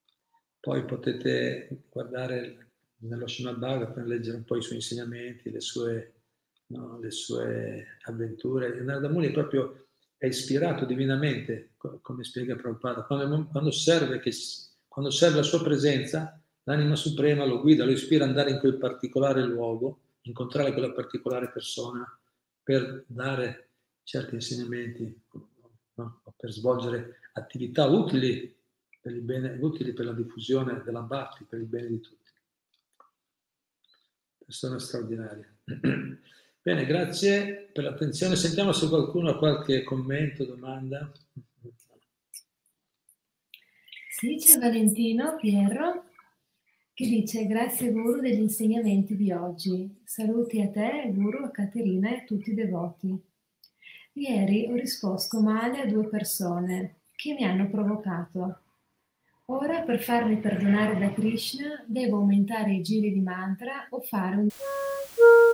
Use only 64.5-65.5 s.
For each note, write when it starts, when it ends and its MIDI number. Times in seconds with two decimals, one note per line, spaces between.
64.61 64.97 73
65.18 65.52 70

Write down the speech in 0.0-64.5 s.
poi potete guardare nello Srimad Bhagavatam, leggere un po' i suoi insegnamenti, le sue, no, le sue avventure. Narda Muni è proprio è ispirato divinamente, come spiega Prabhupada, quando, quando, serve che, quando serve la sua presenza, L'anima suprema lo guida, lo ispira ad andare in quel particolare luogo, incontrare quella particolare persona per dare certi insegnamenti, no? per svolgere attività utili per, bene, utili per la diffusione della Bhakti, per il bene di tutti. Persona straordinaria. Bene, grazie per l'attenzione. Sentiamo se qualcuno ha qualche commento, domanda. Sì, c'è Valentino, Piero che dice grazie Guru degli insegnamenti di oggi. Saluti a te, Guru, a Caterina e a tutti i devoti. Ieri ho risposto male a due persone che mi hanno provocato. Ora per farmi perdonare da Krishna devo aumentare i giri di mantra o fare un